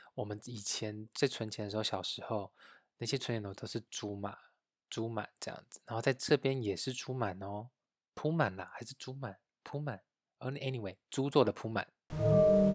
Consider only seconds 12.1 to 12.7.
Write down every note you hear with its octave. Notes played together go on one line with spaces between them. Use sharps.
D#3
A2
D#3
G3